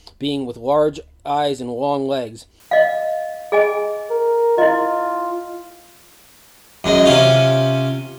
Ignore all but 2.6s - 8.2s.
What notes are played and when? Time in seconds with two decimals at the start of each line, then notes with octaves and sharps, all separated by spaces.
2.71 D#5 F5
3.52 G#4 D#5 G#5
4.11 A#4
4.58 E4 F4 D#5
6.84 F#2 G#3
7.06 C3 C#4 F4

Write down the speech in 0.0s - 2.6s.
being with large eyes and long legs.